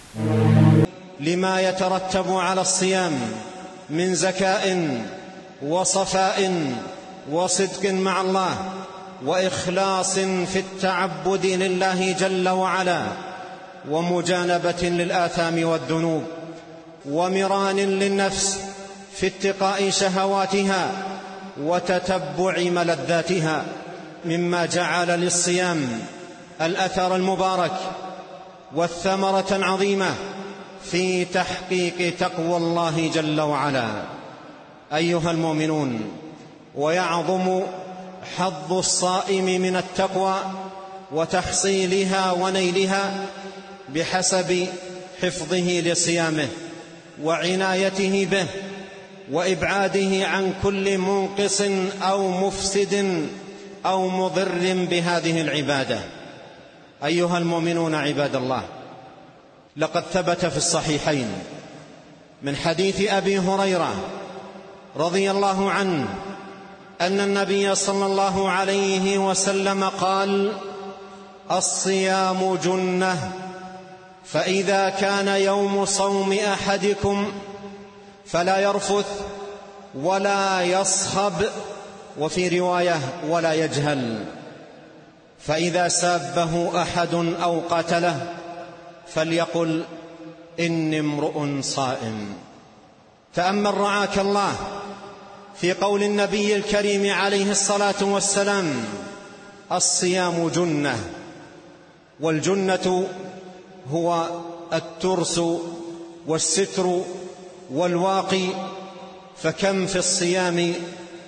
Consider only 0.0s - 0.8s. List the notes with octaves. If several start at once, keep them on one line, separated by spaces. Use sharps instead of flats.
A2 D#3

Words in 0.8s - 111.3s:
لما يترتب على الصيام من زكاء وصفاء وصدق مع الله وإخلاص في التعبد لله جل وعلا ومجانبة للآثام والذنوب ومران للنفس في اتقاء شهواتها وتتبع ملذاتها مما جعل للصيام الأثر المبارك والثمرة العظيمة في تحقيق تقوى الله جل وعلا. أيها المؤمنون ويعظم حظ الصائم من التقوى وتحصيلها ونيلها بحسب حفظه لصيامه وعنايته به وإبعاده عن كل منقص أو مفسد أو مضر بهذه العبادة. أيها المؤمنون عباد الله لقد ثبت في الصحيحين من حديث أبي هريرة رضي الله عنه أن النبي صلى الله عليه وسلم قال الصيام جنة فإذا كان يوم صوم أحدكم فلا يرفث ولا يصخب وفي رواية ولا يجهل. فإذا سابه أحد أو قتله فليقل إني امرؤ صائم. تامل رعاك الله في قول النبي الكريم عليه الصلاة والسلام الصيام جنة والجنة هو الترس والستر والواقي فكم في الصيام